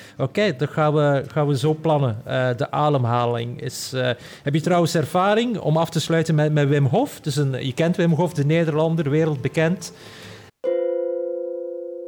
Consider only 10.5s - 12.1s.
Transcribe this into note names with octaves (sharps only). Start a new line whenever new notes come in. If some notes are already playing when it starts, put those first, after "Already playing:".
F4 B4 C5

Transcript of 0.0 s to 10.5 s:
okay, dan gaan we, gaan we zo plannen. Uh, de ademhaling is... Uh, heb je trouwens ervaring om af te sluiten met, met Wim Hof? Dus een, je kent Wim Hof, de Nederlander, wereldbekend.